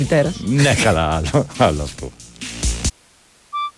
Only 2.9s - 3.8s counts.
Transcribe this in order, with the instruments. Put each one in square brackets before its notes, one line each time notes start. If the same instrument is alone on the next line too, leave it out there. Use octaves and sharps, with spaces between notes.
[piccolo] D6